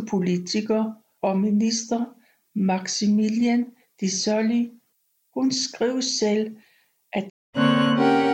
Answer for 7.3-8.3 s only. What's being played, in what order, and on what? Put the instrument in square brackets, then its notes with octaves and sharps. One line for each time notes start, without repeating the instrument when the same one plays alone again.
[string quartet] D3 A#3 C4 C#5 F#6
C#4 G4 A#4 F#5 G5